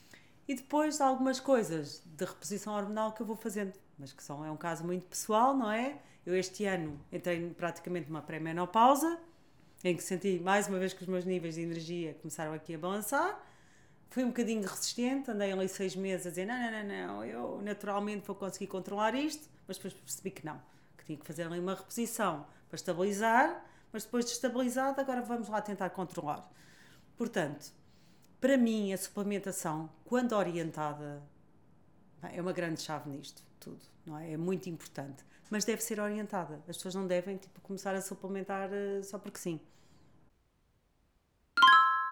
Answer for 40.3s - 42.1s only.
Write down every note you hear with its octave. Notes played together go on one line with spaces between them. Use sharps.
F6
C6
G#6
E6